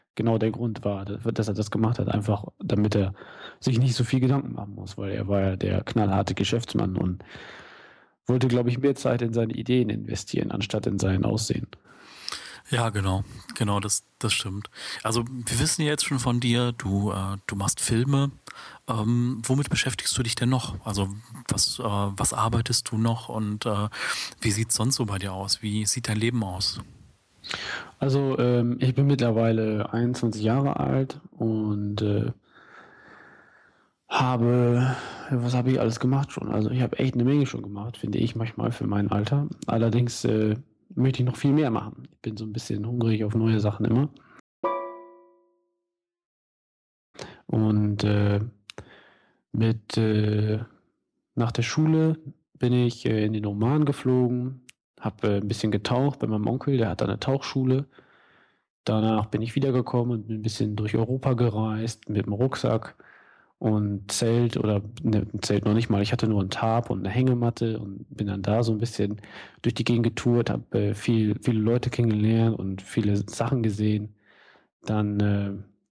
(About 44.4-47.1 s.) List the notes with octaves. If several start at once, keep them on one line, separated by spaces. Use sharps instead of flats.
F4 C#5 B5 D6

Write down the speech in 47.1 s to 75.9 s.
Und äh, mit äh, nach der Schule bin ich äh, in den Oman geflogen, habe äh, ein bisschen getaucht bei meinem Onkel, der hat da eine Tauchschule. Danach bin ich wiedergekommen und bin ein bisschen durch Europa gereist mit dem Rucksack und Zelt oder ne, Zelt noch nicht mal. Ich hatte nur ein Tarp und eine Hängematte und bin dann da so ein bisschen durch die Gegend getourt, habe äh, viel, viele Leute kennengelernt und viele Sachen gesehen. Dann äh,